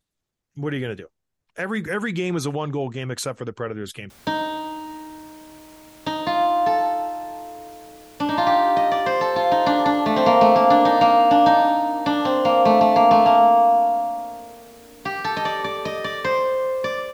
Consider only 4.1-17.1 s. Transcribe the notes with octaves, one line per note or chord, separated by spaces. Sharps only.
D#4
D#4
F4
A4
D4
D#4
F4
G4
D#5
D5
C5
A4
F4
D#4
D4
D4
A3
C4
A#3
A3
A#3
D4
D#4
A#3
D4
D#4
D4
C4
A#3
A3
A3
A#3
A3
A#3
G4
A4
D#5
D5
D5
D#5
D5
C5
D5